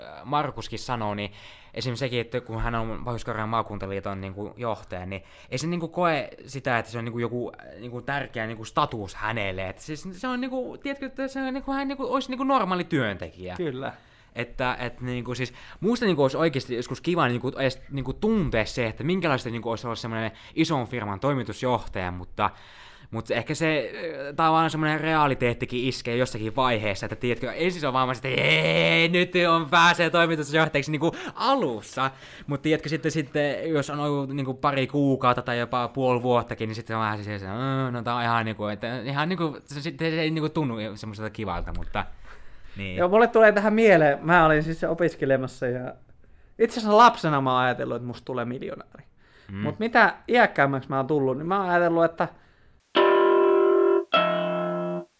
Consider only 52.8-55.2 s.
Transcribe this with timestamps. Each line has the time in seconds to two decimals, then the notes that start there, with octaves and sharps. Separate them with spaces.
52.96 E4 F4 G4 B4 D5 D#5
54.14 F3 D#5 E5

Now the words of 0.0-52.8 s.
Markuskin sanoo, niin esim. sekin, että kun hän on pohjois maakuntaliiton niinku johtaja, niin ei se niinku koe sitä, että se on niinku joku äh, niinku tärkeä niinku status hänelle. Et siis se on niinku, tiedätkö, että se on niinku, hän niinku, olisi niinku normaali työntekijä. Kyllä. Että et, niinku, siis, musta niinku, olisi oikeasti joskus kiva niinku, edes niinku, tuntea se, että minkälaista niinku, olisi olla semmoinen ison firman toimitusjohtaja, mutta mutta ehkä se äh, tavallaan semmoinen realiteettikin iskee jossakin vaiheessa, että tiedätkö, ensin se on vaan että ei, nyt on pääsee toimitusjohtajaksi niinku alussa. Mutta tiedätkö, sitten, sitten jos on ollut niinku pari kuukautta tai jopa puoli vuottakin, niin sitten on vähän siis, että "Mm, no tää on ihan niinku, että ihan niinku, se, sitten se ei niinku tunnu semmoiselta kivalta, mutta niin. Joo, mulle tulee tähän mieleen, mä olin siis opiskelemassa ja itse asiassa lapsena mä oon ajatellut, että musta tulee miljonääri. Mm. Mutta mitä iäkkäämmäksi mä oon tullut, niin mä oon ajatellut, että